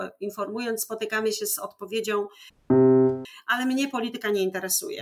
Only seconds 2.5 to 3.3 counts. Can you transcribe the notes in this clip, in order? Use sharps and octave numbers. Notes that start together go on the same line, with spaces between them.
C3